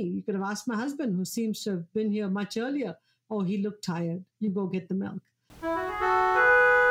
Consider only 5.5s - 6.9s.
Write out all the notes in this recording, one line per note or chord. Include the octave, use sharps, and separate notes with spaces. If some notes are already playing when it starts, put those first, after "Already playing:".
E4
F#4
G#4
F#4 A4
G#4 B4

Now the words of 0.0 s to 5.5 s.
You could have asked my husband, who seems to have been here much earlier. Oh, he looked tired. You go get the milk.